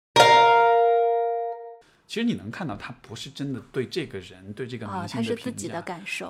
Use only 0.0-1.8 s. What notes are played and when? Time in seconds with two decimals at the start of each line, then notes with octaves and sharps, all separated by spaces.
0.16 A#4 F5